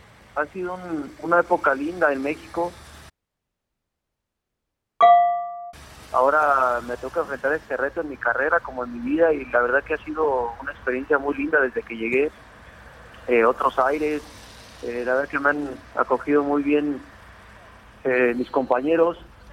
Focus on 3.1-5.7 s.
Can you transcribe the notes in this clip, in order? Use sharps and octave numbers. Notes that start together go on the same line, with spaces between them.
F5 D6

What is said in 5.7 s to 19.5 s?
Ahora me toca enfrentar este reto en mi carrera como en mi vida y la verdad que ha sido una experiencia muy linda desde que llegué. Eh, otros aires, eh, la verdad que me han acogido muy bien eh, mis compañeros.